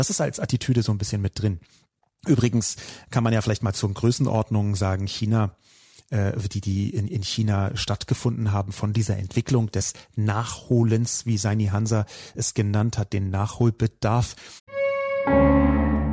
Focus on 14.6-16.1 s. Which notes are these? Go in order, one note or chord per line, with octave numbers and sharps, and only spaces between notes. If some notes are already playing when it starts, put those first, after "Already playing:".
C#5
D2 C4 C#4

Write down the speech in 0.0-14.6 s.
Das ist als Attitüde so ein bisschen mit drin. Übrigens kann man ja vielleicht mal zur Größenordnung sagen, China äh, die, die in, in China stattgefunden haben von dieser Entwicklung des Nachholens, wie Saini Hansa es genannt hat, den Nachholbedarf